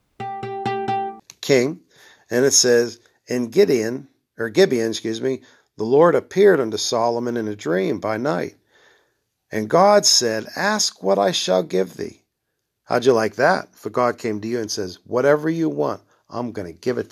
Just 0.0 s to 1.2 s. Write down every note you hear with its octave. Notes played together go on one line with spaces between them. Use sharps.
G4
G4
G4
G4